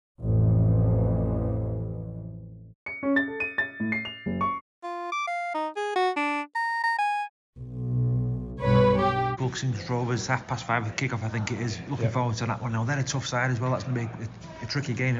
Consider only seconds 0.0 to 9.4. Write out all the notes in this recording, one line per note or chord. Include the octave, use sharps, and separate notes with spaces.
A1 F2 E3
C#7
C#4
A6
A4
D#7
A6
A2
C7
F7
F#1
C#6
F4
D6
F5
D#4
G#4
F#4
D4
A#5
A#5
G#5
B1
B1 G2 B4 C#5
G4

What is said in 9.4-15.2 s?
Hull Kingston Rovers half past five with kick off. I think it is. Looking yep. forward to that one. Now they're a tough side as well. That's going to be a, a, tricky game.